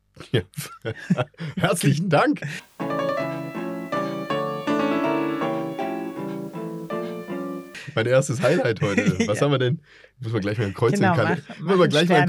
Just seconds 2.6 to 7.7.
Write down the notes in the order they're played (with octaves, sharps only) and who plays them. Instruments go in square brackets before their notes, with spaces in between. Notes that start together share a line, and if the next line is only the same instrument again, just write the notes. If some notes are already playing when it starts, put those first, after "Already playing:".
[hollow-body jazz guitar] F2 C#3 E3 A3 C#4 [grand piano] C#5
[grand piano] D5
C#5
D5
[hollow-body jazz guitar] C#2 C#3 E3 [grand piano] E5
[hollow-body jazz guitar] A2 F3 C#4
[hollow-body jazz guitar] C#3 E3 G3 C#4 [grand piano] D5
[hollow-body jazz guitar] F2 D3 A3 [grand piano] C#5
[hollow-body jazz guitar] A2 E3 A3 [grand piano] D4
[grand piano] C#4
E4
[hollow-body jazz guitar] D3 A3 E4 [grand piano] A#4
[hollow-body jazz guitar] C#3 E3 A#3 E4 G4 [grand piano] C#5
[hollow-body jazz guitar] A2 F3 C#4 E4 G4
C#3 E3 G3
F2 E3 A3
[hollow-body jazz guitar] A#2 F3 A3 [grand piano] D5
[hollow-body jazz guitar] G2 F3 C#4